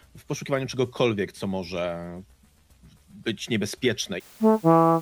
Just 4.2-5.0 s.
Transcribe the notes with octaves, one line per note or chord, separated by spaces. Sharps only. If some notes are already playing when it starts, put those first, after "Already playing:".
A3
E3